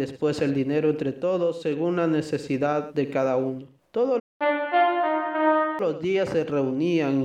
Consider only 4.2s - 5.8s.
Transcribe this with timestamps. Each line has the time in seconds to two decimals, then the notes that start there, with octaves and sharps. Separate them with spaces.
4.41 D4
4.73 F4
5.03 D#4
5.34 D#4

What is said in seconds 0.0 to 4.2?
después el dinero entre todos según la necesidad de cada uno. Todos